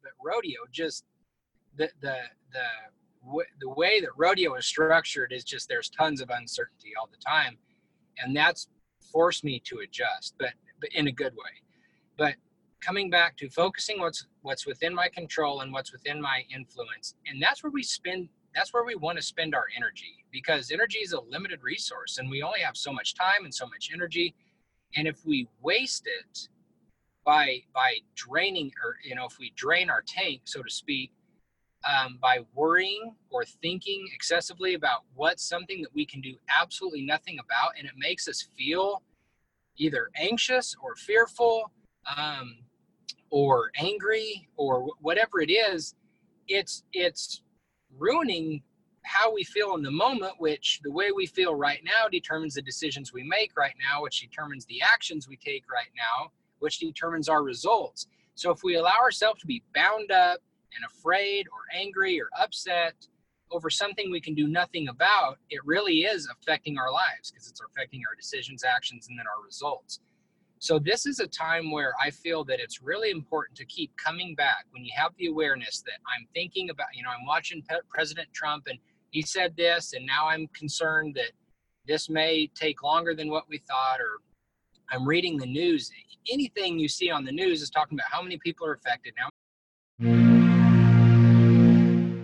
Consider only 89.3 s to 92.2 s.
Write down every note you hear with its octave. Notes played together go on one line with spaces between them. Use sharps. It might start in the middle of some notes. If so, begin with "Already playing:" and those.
A#2 F3 A#3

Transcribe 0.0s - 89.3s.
But rodeo just the the the the way that rodeo is structured is just there's tons of uncertainty all the time, and that's forced me to adjust, but but in a good way. But coming back to focusing what's what's within my control and what's within my influence, and that's where we spend that's where we want to spend our energy because energy is a limited resource and we only have so much time and so much energy. And if we waste it by by draining or you know if we drain our tank so to speak um, by worrying or thinking excessively about what's something that we can do absolutely nothing about and it makes us feel either anxious or fearful um, or angry or whatever it is it's it's ruining how we feel in the moment, which the way we feel right now determines the decisions we make right now, which determines the actions we take right now, which determines our results. So if we allow ourselves to be bound up and afraid or angry or upset over something we can do nothing about, it really is affecting our lives because it's affecting our decisions, actions, and then our results. So this is a time where I feel that it's really important to keep coming back when you have the awareness that I'm thinking about, you know, I'm watching President Trump and he said this, and now I'm concerned that this may take longer than what we thought, or I'm reading the news. Anything you see on the news is talking about how many people are affected, how